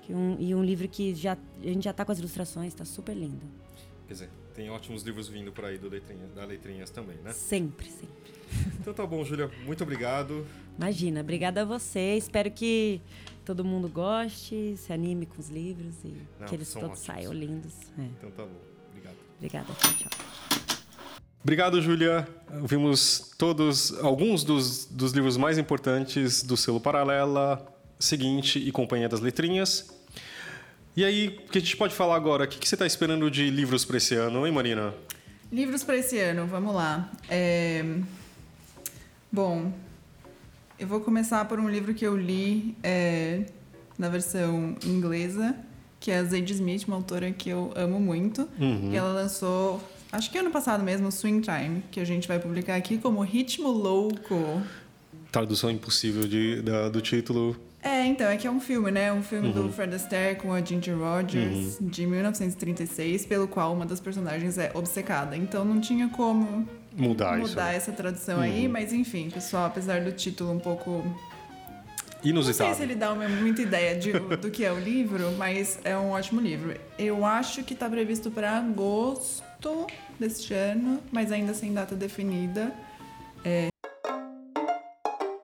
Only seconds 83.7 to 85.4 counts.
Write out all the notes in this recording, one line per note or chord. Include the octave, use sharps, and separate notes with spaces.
C#5
C4 C#5 D#5
D3 D4 D#4
F5
G#5
G4 D#5 G5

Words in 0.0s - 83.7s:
que um, e um livro que já, a gente já tá com as ilustrações, tá super lindo. Quer dizer, tem ótimos livros vindo por aí do letrinha, da Letrinhas também, né? Sempre, sempre. Então tá bom, Júlia. Muito obrigado. Imagina, obrigada a você. Espero que todo mundo goste, se anime com os livros e Não, que eles todos ótimos. saiam lindos. É. Então tá bom. Obrigado. Obrigada, tchau, tchau. Obrigado, Júlia. Vimos todos, alguns dos, dos livros mais importantes do selo Paralela, Seguinte e Companhia das Letrinhas. E aí, o que a gente pode falar agora? O que, que você está esperando de livros para esse ano, hein, Marina? Livros para esse ano, vamos lá. É, Bom, eu vou começar por um livro que eu li é, na versão inglesa, que é a Zadie Smith, uma autora que eu amo muito. Uhum. E ela lançou, acho que ano passado mesmo, Swing Time, que a gente vai publicar aqui como Ritmo Louco. Tradução impossível de, da- do título. É, então, é que é um filme, né? Um filme Uhum. do Fred Astaire com a Ginger Rogers, de 1936, pelo qual uma das personagens é obcecada. Então não tinha como Mudar isso. mudar essa tradução aí, mas enfim, pessoal, apesar do título um pouco Não sei Inusitado. se ele dá uma, muita ideia de- do que é o livro, mas é um ótimo livro. Eu acho que está previsto para agosto deste ano, mas ainda sem data definida. É,